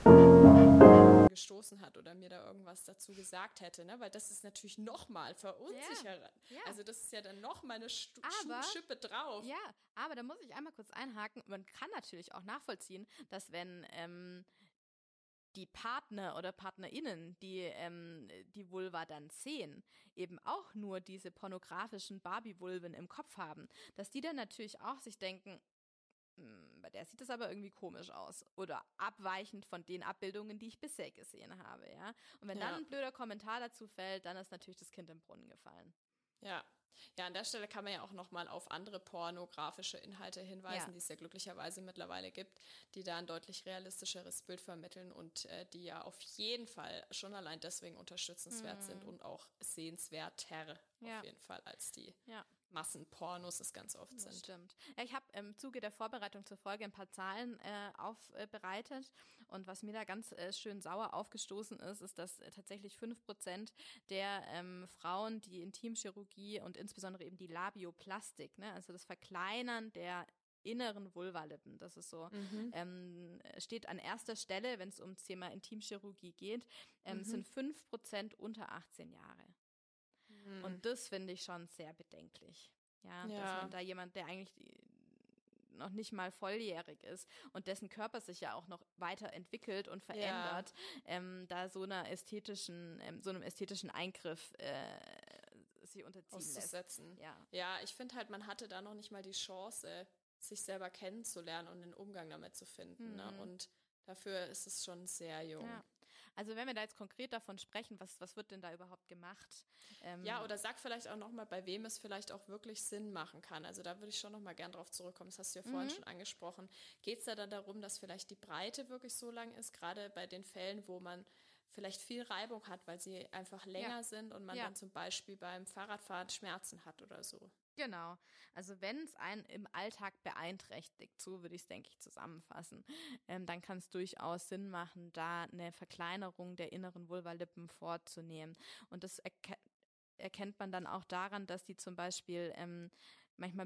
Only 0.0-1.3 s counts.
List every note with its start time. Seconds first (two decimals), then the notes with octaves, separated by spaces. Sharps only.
0.06 F2 C3 F3 A#3 C#4 A#4
0.43 G#1 F#2 C#3
0.81 G#2 F#3 A#3 D#4 G#4 C5